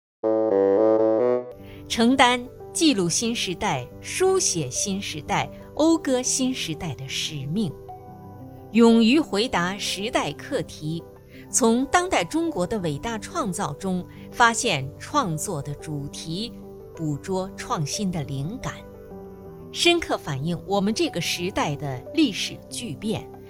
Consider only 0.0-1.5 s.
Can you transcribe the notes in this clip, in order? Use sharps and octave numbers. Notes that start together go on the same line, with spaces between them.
A2
G2
A2
A2
B2